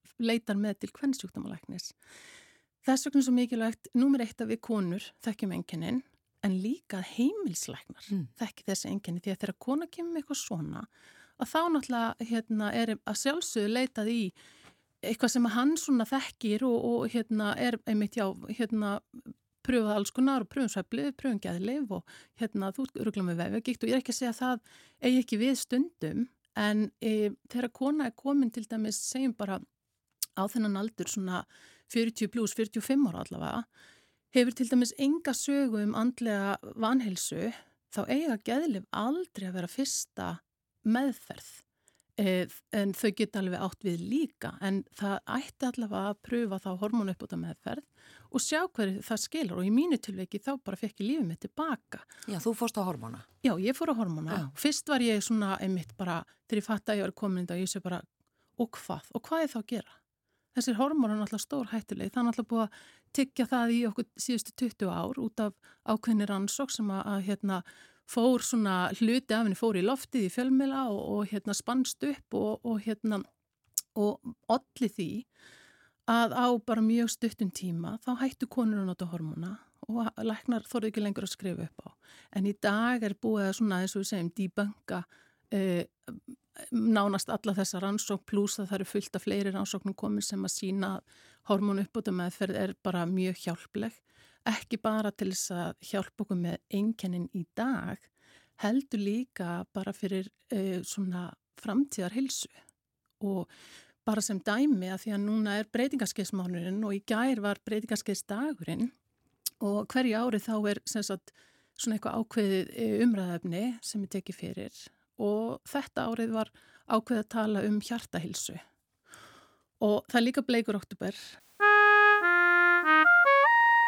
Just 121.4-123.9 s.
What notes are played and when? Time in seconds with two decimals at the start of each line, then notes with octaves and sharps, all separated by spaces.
121.62 G#4
122.23 F4
122.85 D#4
123.05 F5
123.25 C#5
123.46 A#5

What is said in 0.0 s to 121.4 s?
leitar með til kvennsjúkdamalæknis Þess vegna svo mikilvægt, númer eitt að við konur þekkjum enginnin en líka heimilslæknar mm. þekki þessi enginni því að þegar kona kemur með eitthvað svona að þá náttúrulega hérna, er að sjálfsögðu leitað í eitthvað sem hann svona þekkir og, og hérna er einmitt já hérna pröfuð alls konar og pröfum sveplið, pröfum gæðileif og hérna þú ruggla með vefjagikt og ég er ekki að segja að það eigi ekki við stundum en e, þegar kona er komin til dæmis segjum bara á þennan aldur svona 40 pluss 45 ára allavega, hefur til dæmis enga sögu um andlega vanhelsu, þá eiga geðlif aldrei að vera fyrsta meðferð. E, en þau geta alveg átt við líka, en það ætti allavega að pröfa þá hormónu uppbúta meðferð og sjá hverju það skilur og í mínu tilveiki þá bara fekk ég lífið mitt tilbaka. Já, þú fórst á hormóna? Já, ég fór á hormóna. Já. Fyrst var ég svona einmitt bara, þegar ég fatt að ég var komin og ég sé bara, og hvað? Og hvað er þá að gera? Þessir hormónar er náttúrulega stór hættuleg. Það er náttúrulega búið að tyggja það í okkur síðustu 20 ár út af ákveðni rannsók sem að hérna, fór svona hluti af henni fór í loftið í fjölmila og, og hérna spannst upp og, og hérna og allir því að á bara mjög stuttum tíma þá hættu konur að nota hormóna og læknar þorði ekki lengur að skrifa upp á. En í dag er búið að svona eins og við segjum dýbanga eh, nánast alla þessa rannsókn pluss að það eru fullt af fleiri rannsóknum komið sem að sína hormónu uppbúta meðferð er bara mjög hjálpleg ekki bara til þess að hjálpa okkur með einkennin í dag heldur líka bara fyrir uh, svona framtíðar hilsu og bara sem dæmi að því að núna er breytingarskeiðsmánurinn og í gær var breytingarskeiðsdagurinn og hverju ári þá er sagt, svona eitthvað ákveðið eh, umræðafni sem er tekið fyrir og þetta árið var ákveð að tala um hjartahilsu. Og það er líka bleikur oktober